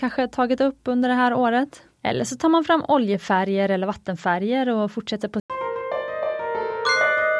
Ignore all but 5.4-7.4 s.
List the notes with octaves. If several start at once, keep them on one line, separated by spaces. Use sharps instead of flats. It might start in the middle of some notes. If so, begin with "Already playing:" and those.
C5
A#4
C5
D5
D#5
D5
A#4
A4
A#4
C5 D6 F#6 C7
D#5
D5
D#5